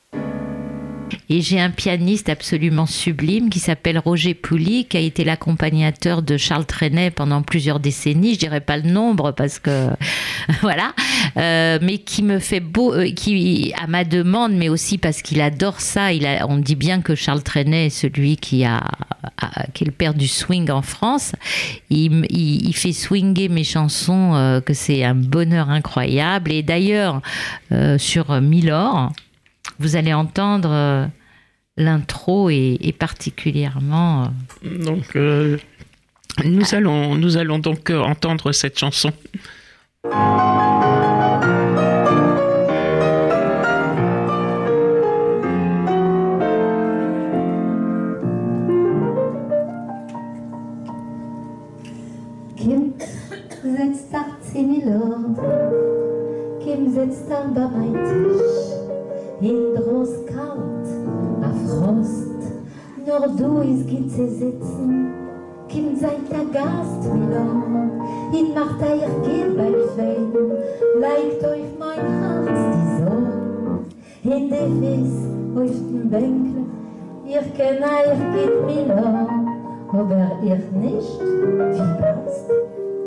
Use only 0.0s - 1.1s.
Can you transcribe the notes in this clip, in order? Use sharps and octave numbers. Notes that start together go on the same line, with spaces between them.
D2 C#3 G#3 B3 D4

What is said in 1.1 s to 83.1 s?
Et j'ai un pianiste absolument sublime qui s'appelle Roger Pouli, qui a été l'accompagnateur de Charles Trenet pendant plusieurs décennies. Je dirais pas le nombre parce que voilà, Euh, mais qui me fait beau, euh, qui à ma demande, mais aussi parce qu'il adore ça. Il a, on dit bien que Charles Trenet est celui qui a, qui est le père du swing en France. Il, m- il- il fait swinger mes chansons, euh, que c'est un bonheur incroyable. Et d'ailleurs, euh, sur Milor, vous allez entendre euh, l'intro et, et particulièrement. Donc, nous, allons, nous allons donc entendre cette chanson. Sitzt da Milord, Kim sitzt da bei mein Tisch, in groß kalt, a Frost, nur du is sie sitzen, Kim seid der Gast, Milord, in macht er ihr geht beim Fein, leigt euch mein Herz die Sorge, in der Fies, auf den Bänkle, ihr kennt euch geht Milord, aber ihr nicht, wie passt.